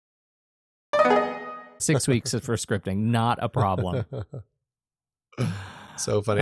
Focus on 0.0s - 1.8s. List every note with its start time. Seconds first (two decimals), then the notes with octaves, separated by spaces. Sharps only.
0.93 D5
0.99 D#5
1.05 B3
1.10 G#4
1.16 D#5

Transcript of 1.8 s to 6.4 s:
Six weeks for scripting, not a problem. So funny.